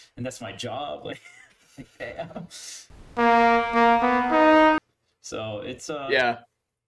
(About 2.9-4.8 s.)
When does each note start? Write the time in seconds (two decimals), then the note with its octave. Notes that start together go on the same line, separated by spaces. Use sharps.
3.17 A#3
3.74 A#3
4.02 B3
4.31 D#4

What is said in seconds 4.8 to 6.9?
So it's uh Yeah.